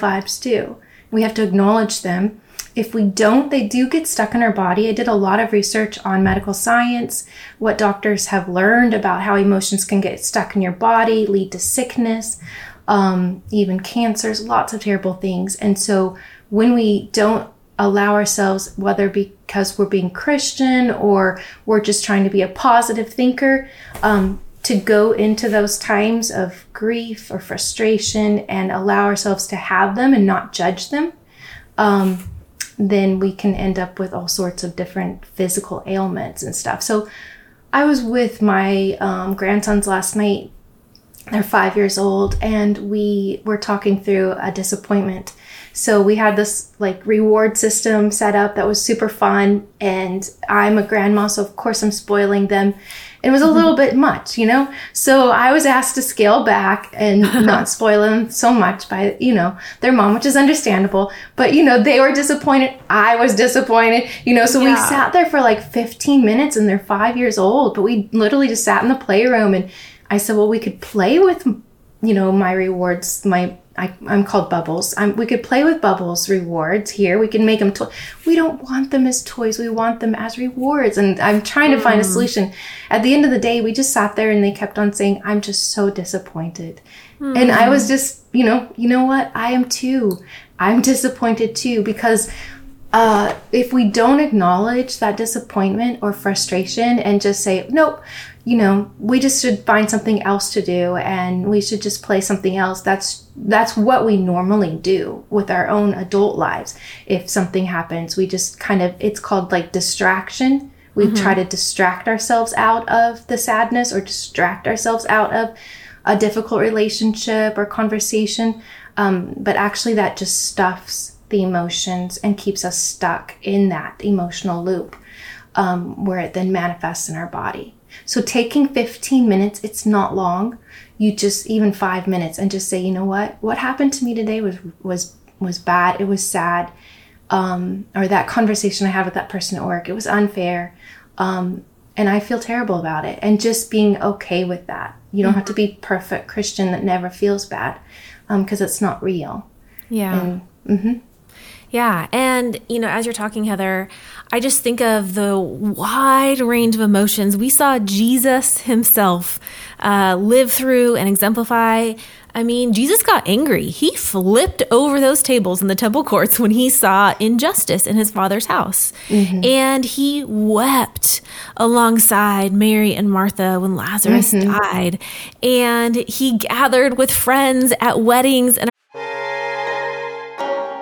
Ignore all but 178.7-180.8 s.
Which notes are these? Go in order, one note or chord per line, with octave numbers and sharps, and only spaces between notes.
C#3 A#4 G#5 A5 C6
A#5
C#4 G4 A#4 C#5